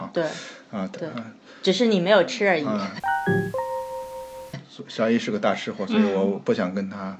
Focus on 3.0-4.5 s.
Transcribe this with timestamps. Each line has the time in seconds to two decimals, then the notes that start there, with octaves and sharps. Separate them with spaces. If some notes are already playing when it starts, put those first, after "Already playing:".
3.04 G5 A#5 F#6
3.26 A2 D3 F3 F#3 G4 G#6
3.54 C5 A#5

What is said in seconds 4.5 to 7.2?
小易是个大吃货，所以我不想跟他。